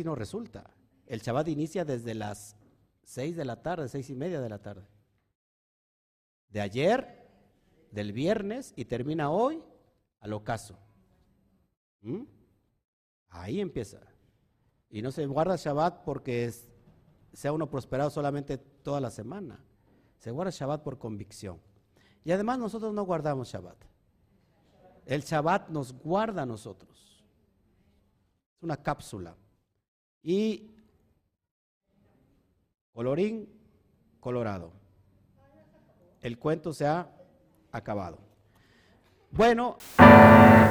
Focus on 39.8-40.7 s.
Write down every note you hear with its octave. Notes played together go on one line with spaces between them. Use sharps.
G1 E2 A2 D5